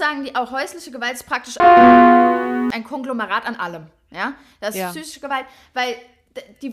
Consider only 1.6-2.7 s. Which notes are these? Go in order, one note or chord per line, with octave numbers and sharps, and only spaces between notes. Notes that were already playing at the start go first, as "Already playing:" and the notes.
Already playing: F4 F#4 G#4
B3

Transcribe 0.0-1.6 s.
sagen die auch häusliche Gewalt ist praktisch